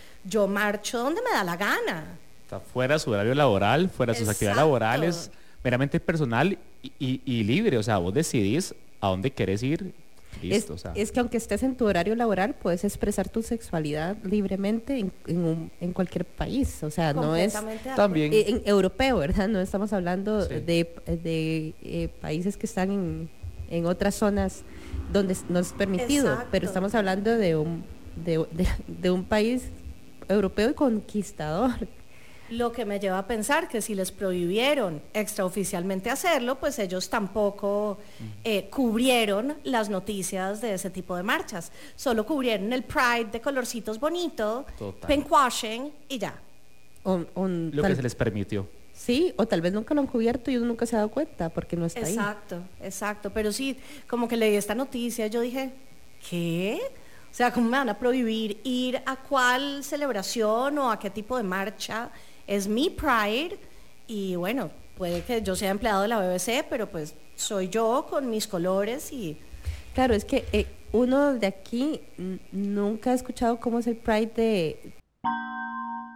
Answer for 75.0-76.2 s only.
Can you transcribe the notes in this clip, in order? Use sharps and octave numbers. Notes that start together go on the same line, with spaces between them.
A#3 A#5 C6 G6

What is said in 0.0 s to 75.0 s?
yo marcho donde me da la gana. Sea, fuera su horario laboral, fuera sus actividades laborales, meramente personal y, y- libre. O sea, vos decidís a dónde querés ir. Listo, es, o sea. es que aunque estés en tu horario laboral, puedes expresar tu sexualidad libremente en, en un- en cualquier país. O sea, no es. También. en europeo, ¿verdad? No estamos hablando Sí. de, de, eh, países que están en, en otras zonas donde no es permitido, Exacto. pero estamos hablando de un, de, de- de un país europeo y conquistador. Lo que me lleva a pensar que si les prohibieron extraoficialmente hacerlo, pues ellos tampoco eh, cubrieron las noticias de ese tipo de marchas. Solo cubrieron el Pride de colorcitos bonito, Total. pinkwashing y ya. Lo tal- que se les permitió. Sí, o tal vez nunca lo han cubierto y uno nunca se ha dado cuenta porque no está ahí. Exacto, exacto. Pero sí, como que leí esta noticia, yo dije, ¿qué? O sea, ¿cómo me van a prohibir ir a cuál celebración o a qué tipo de marcha? Es mi Pride y bueno, puede que yo sea empleado de la BBC, pero pues soy yo con mis colores y Claro, es que eh, uno de aquí n- nunca ha escuchado cómo es el Pride de,